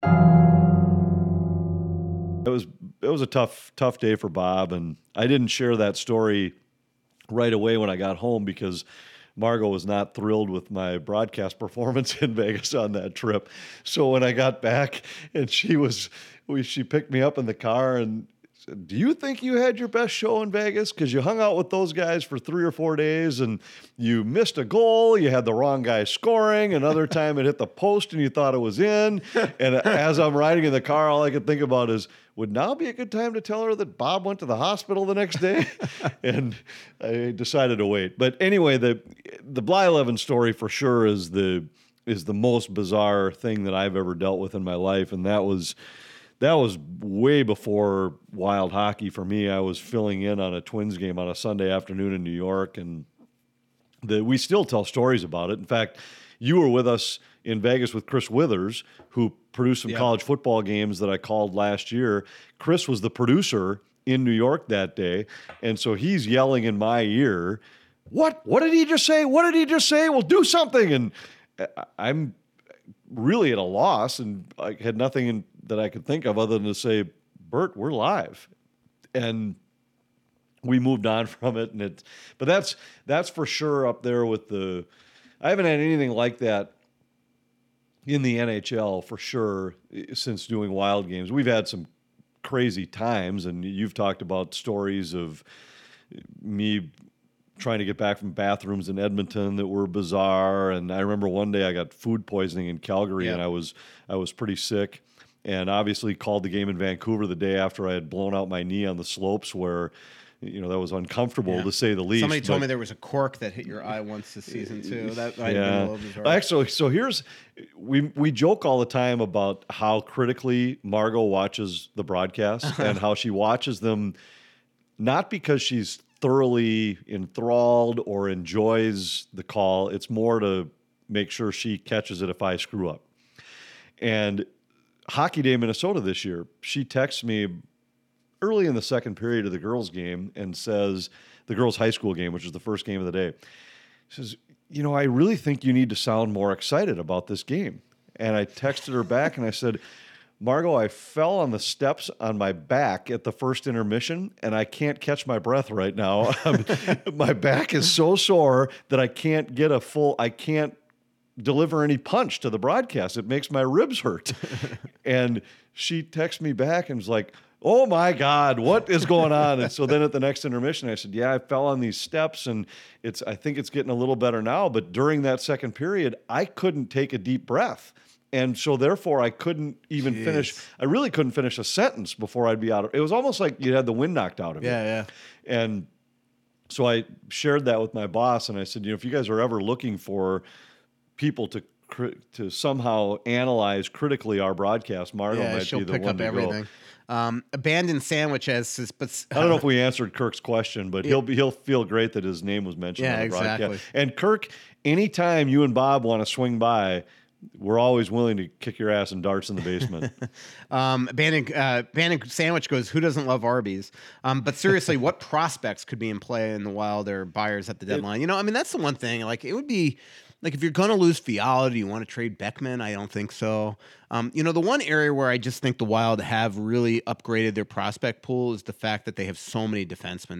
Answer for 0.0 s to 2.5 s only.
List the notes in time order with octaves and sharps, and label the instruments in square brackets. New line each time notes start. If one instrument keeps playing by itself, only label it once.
[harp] F1 F#2 E3 F#3 G#4 F5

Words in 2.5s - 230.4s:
was it was a tough tough day for Bob, and I didn't share that story right away when I got home because Margot was not thrilled with my broadcast performance in Vegas on that trip. So when I got back and she was, we, she picked me up in the car and "Do you think you had your best show in Vegas? Because you hung out with those guys for three or four days and you missed a goal. You had the wrong guy scoring. Another time it hit the post and you thought it was in. And as I'm riding in the car, all I could think about is." Would now be a good time to tell her that Bob went to the hospital the next day? and I decided to wait. But anyway, the the Blyleven story for sure is the is the most bizarre thing that I've ever dealt with in my life, and that was that was way before wild hockey for me. I was filling in on a Twins game on a Sunday afternoon in New York, and the, we still tell stories about it. In fact, you were with us in Vegas with Chris Withers, who produced some Yeah. college football games that I called last year. Chris was the producer in New York that day, and so he's yelling in my ear, "What? What did he just say? What did he just say? Well, do something!" And I- I'm really at a loss, and I had nothing in, that I could think of other than to say, "Bert, we're live," and we moved on from it and it but that's that's for sure up there with the I haven't had anything like that in the NHL for sure eh, since doing wild games. We've had some crazy times and you've talked about stories of me trying to get back from bathrooms in Edmonton that were bizarre and I remember one day I got food poisoning in Calgary Yeah. and I was I was pretty sick and obviously called the game in Vancouver the day after I had blown out my knee on the slopes where you know that was uncomfortable to say the least. Somebody told me there was a cork that hit your eye once this season too. That might have been a yeah. Actually, so here's we we joke all the time about how critically Margot watches the broadcast uh-huh. and how she watches them not because she's thoroughly enthralled or enjoys the call. It's more to make sure she catches it if I screw up. And Hockey Day Minnesota this year, she texts me early in the second period of the girls' game and says, the girls' high school game, which is the first game of the day, she says, You know, I really think you need to sound more excited about this game. And I texted her back and I said, Margot, I fell on the steps on my back at the first intermission and I can't catch my breath right now. my back is so sore that I can't get a full, I can't deliver any punch to the broadcast. It makes my ribs hurt. and she texts me back and was like, Oh my God, what is going on? And so then at the next intermission, I said, Yeah, I fell on these steps and it's I think it's getting a little better now. But during that second period, I couldn't take a deep breath. And so therefore I couldn't even finish I really couldn't finish a sentence before I'd be out of it was almost like you had the wind knocked out of you. yeah, yeah. And so I shared that with my boss, and I said, you know, if you guys are ever looking for people to to somehow analyze critically our broadcast, Margot Yeah, might she'll be the pick one up to everything. Um, abandoned sandwich as but go. I don't know if we answered Kirk's question, but he'll be, he'll feel great that his name was mentioned Yeah, on the broadcast. exactly. And Kirk, anytime you and Bob want to swing by, we're always willing to kick your ass in darts in the basement. Um, abandoned, uh, sandwich goes. Who doesn't love Arby's? Um, but seriously, what prospects could be in play in the Wild or buyers at the deadline? you know, I mean, that's the one thing. Like, it would be like if you're to lose Fiala, do you want to trade Beckman? I don't think so. Um, you know, the one area where I just think the Wild have really upgraded their prospect pool is the fact that they have so many defensemen